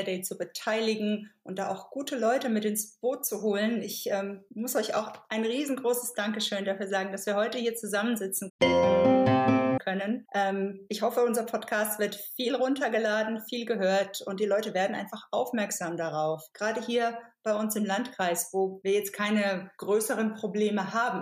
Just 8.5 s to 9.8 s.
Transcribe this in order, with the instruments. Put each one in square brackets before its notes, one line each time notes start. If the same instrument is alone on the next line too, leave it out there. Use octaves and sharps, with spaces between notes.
[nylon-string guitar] F2 [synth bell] C5
[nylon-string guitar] G3
C4
C3
C4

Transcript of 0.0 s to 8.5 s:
Day zu beteiligen und da auch gute Leute mit ins Boot zu holen. Ich ähm, muss euch auch ein riesengroßes Dankeschön dafür sagen, dass wir heute hier zusammensitzen